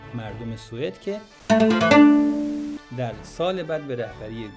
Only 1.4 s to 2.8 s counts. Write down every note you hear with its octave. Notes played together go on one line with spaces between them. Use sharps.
A3
A3
F3
E3
D4